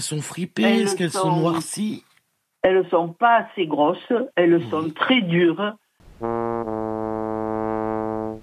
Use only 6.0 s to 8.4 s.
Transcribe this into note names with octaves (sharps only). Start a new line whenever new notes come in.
A#2
A2